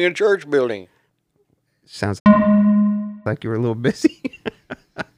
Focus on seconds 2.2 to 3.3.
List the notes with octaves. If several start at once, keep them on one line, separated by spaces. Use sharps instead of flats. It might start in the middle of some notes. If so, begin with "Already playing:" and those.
G#3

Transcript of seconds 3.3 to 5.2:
like you were a little busy.